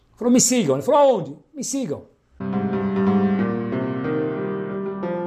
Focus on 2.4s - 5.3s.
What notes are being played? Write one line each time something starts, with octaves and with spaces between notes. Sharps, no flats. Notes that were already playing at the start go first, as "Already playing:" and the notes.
Already playing: G2 C3
G#2
G2
G2
G#2
A#2
C3
D#3
G3
G3
G3
F3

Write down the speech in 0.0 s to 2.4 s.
Falou, me sigam. Ele falou, aonde? Me sigam.